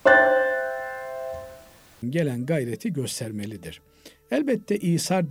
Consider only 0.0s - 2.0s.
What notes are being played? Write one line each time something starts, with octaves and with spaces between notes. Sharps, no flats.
C5 E5 G5 F#6 G6 A6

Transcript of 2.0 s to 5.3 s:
gelen gayreti göstermelidir. Elbette İsar